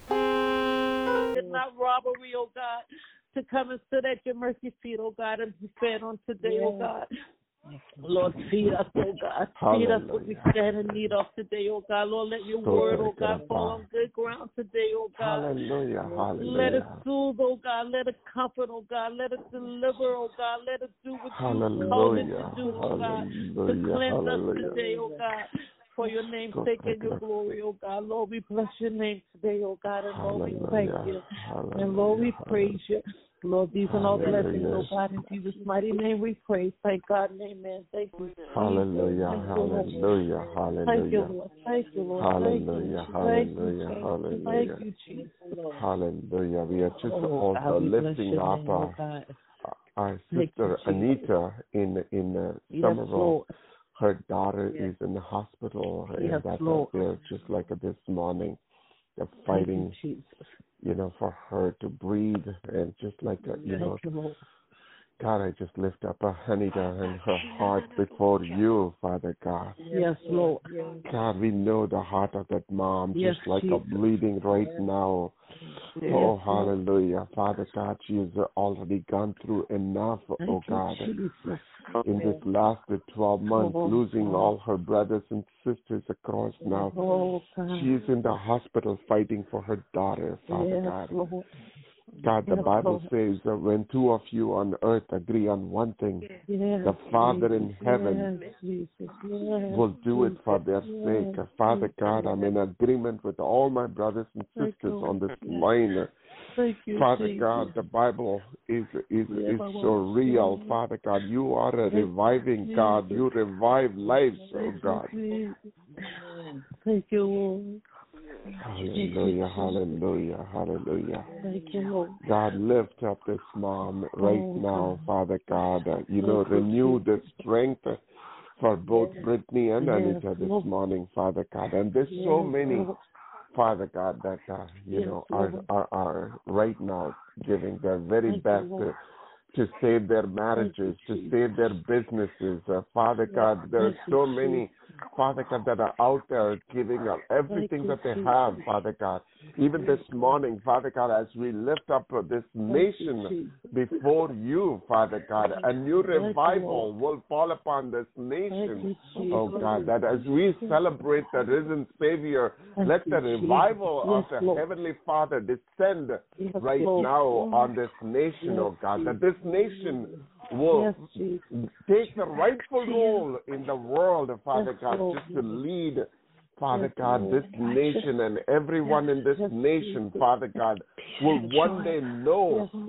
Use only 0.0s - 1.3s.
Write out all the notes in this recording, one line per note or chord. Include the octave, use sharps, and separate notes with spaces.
C4 G#4
B4
A#4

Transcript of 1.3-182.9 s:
it not robbery, oh God, to come and sit at your mercy feet, oh God, and be fed on today, oh God. Lord, feed us, oh God. Feed us what we stand in need of today, oh God. Lord, let your word, oh God, fall on good ground today, oh God. Hallelujah. Hallelujah. Let it soothe, oh God. Let it comfort, oh God. Let it deliver, oh God. Let it do what you called it to do, oh God. To cleanse us today, oh God for your name's sake and your glory, oh God. Lord, we bless your name today, oh God, and Lord, we thank you. And Lord, we praise you. Lord, these are all blessings, oh God, in Jesus' mighty name we pray. Thank God and amen. Thank you. Hallelujah, hallelujah, hallelujah. Thank you, Lord. Thank you, Lord. Hallelujah, hallelujah, hallelujah. Thank you, Jesus. Hallelujah. We are just also lifting up our, our sister Anita in in uh, Somerville her daughter yes. is in the hospital yes, and Lord. they're just like this morning they're fighting you, you, know for her to breathe and just like a, you Thank know you, God, I just lift up a Hanida and her heart before you, Father God. Yes, Lord. God, we know the heart of that mom, yes, just like Jesus. a bleeding right now. Yes, oh, hallelujah. Father God, she has already gone through enough, oh Thank oh God. You, in this last 12 months, oh, losing all her brothers and sisters across now. Oh, she is in the hospital fighting for her daughter, Father yes, God. Lord. God, the Bible says that when two of you on earth agree on one thing, yes, the Father in heaven yes, will do it for their yes, sake. Uh, Father God, I'm in agreement with all my brothers and sisters on this line. Uh, Thank you, Father Jesus. God, the Bible is is Yeah, is so real. Father God, you are a Thank you, reviving God. You revive lives, oh God. Thank you, Lord. Hallelujah, hallelujah, hallelujah. Thank you, Lord. God, lift up this mom right Oh, now, God. Father God. Uh, You know, renew the strength for both Brittany and Yes, Anita this Lord. morning, Father God. And there's so many, Father God, that, uh, you Yes, know, are, are, are right now giving their very Thank best Lord. to, to save their marriages, to save their businesses. Uh, Father God, there are so many, Father God, that are out there giving up everything that they have, Father God. Even this morning, Father God, as we lift up this nation before you, Father God, a new revival will fall upon this nation. Oh God, that as we celebrate the risen Savior, let the revival of the Heavenly Father descend right now on this nation, oh God, that this nation will take the rightful role in the world, Father God, just to lead Father God, this nation and everyone in this nation, Father God, will one day know